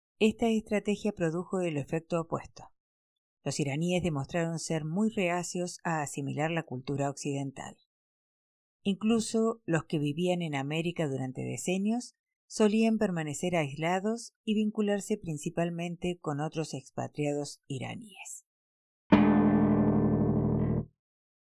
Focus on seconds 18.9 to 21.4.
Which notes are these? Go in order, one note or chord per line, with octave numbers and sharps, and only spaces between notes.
D#1 G#3 A3 D4